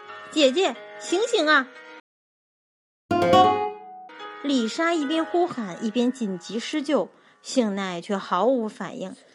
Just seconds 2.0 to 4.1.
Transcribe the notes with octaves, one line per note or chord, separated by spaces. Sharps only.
F4
F3
F#4
G#4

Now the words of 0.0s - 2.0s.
姐姐，醒醒啊！